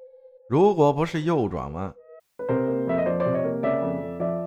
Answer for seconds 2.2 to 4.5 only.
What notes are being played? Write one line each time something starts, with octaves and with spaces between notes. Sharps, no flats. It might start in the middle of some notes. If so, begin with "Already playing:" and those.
B4
C3 A#4 C5
A#3
F2 E5
D#5
F3 C5 D5
C5 D5
C3
C#5 D#5
A#3
C#3 D5 E5
F2
F2
F3 D5 E5